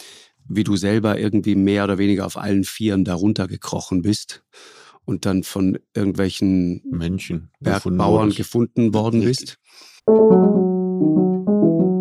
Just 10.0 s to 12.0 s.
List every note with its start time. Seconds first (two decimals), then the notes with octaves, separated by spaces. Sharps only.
10.08 A3
10.19 A3
10.30 F#3
10.42 G#3
10.54 F#3
11.01 D#3
11.16 F#3
11.47 G#3
11.62 E3
11.79 F#3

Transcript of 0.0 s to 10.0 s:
wie du selber irgendwie mehr oder weniger auf allen Vieren darunter gekrochen bist und dann von irgendwelchen Menschen, Bergbauern gefunden worden bist.